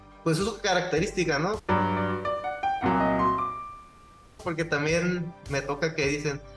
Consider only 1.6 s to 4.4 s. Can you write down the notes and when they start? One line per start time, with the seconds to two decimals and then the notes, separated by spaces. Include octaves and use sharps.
1.69 G2 F#3 D5
1.97 D5
2.25 D5
2.44 F#5
2.63 G5
2.81 C2 A#2 F#3 F#5
3.00 D#5
3.19 C6
3.38 D6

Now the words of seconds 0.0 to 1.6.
pues es su característica, ¿no?